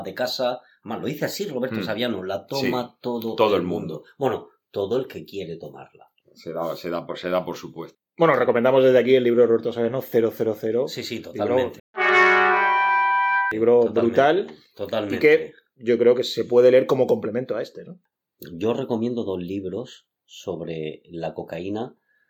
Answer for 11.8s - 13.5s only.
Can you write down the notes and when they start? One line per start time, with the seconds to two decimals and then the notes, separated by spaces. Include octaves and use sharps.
11.97 G3 G#3 F#4
12.50 G5 B5